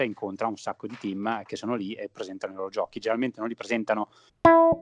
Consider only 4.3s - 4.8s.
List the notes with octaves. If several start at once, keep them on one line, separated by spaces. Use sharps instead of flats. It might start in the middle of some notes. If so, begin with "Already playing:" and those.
E4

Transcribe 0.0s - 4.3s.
e incontra un sacco di team che sono lì e presentano i loro giochi. Generalmente non li presentano